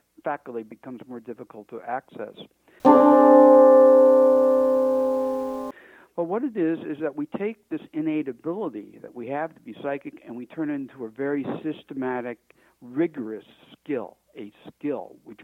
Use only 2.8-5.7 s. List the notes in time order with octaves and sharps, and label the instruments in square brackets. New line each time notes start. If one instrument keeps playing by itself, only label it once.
[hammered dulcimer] C4 D4 G#4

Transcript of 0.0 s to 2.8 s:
faculty becomes more difficult to access.